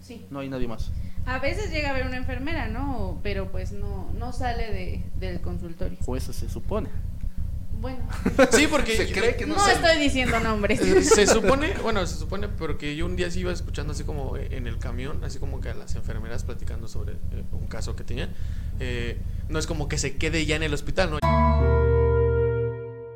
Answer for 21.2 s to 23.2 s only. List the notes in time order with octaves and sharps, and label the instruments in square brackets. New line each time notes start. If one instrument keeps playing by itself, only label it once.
[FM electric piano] D2 [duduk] A#3 [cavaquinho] E4 B5 C#6
[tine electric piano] A#2 C4 G4 [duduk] A#4